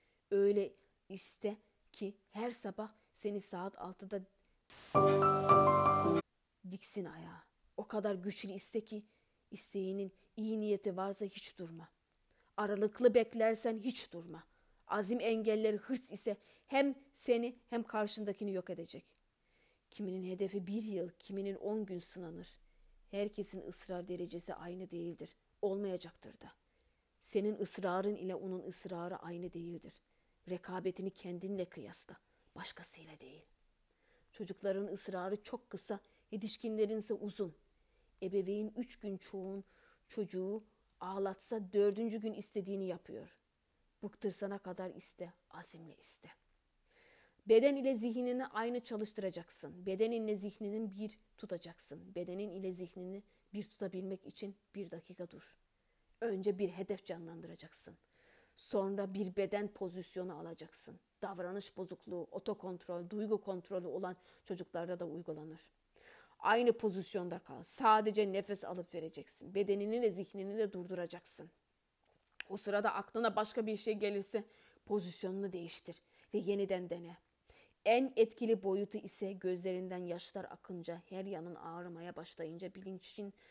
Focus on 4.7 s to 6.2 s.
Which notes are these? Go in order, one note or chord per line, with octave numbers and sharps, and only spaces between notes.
G1 G2 G3 D6
E6
G1 G2 G3 D6
C6
D6
E3 G3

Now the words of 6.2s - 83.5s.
diksin ayağa. O kadar güçlü iste ki isteğinin iyi niyeti varsa hiç durma. Aralıklı beklersen hiç durma. Azim engelleri hırs ise hem seni hem karşındakini yok edecek. Kiminin hedefi bir yıl, kiminin on gün sınanır. Herkesin ısrar derecesi aynı değildir. Olmayacaktır da. Senin ısrarın ile onun ısrarı aynı değildir. Rekabetini kendinle kıyasla, başkasıyla değil. Çocukların ısrarı çok kısa, yetişkinlerin ise uzun. Ebeveyn üç gün çoğun çocuğu ağlatsa dördüncü gün istediğini yapıyor. Bıktırsana kadar iste, azimle iste. Beden ile zihnini aynı çalıştıracaksın. Bedeninle zihninin bir tutacaksın. Bedenin ile zihnini bir tutabilmek için bir dakika dur. Önce bir hedef canlandıracaksın. Sonra bir beden pozisyonu alacaksın. Davranış bozukluğu, otokontrol, duygu kontrolü olan çocuklarda da uygulanır. Aynı pozisyonda kal. Sadece nefes alıp vereceksin. Bedenini de zihnini de durduracaksın. O sırada aklına başka bir şey gelirse pozisyonunu değiştir ve yeniden dene. En etkili boyutu ise gözlerinden yaşlar akınca her yanın ağrımaya başlayınca bilinçin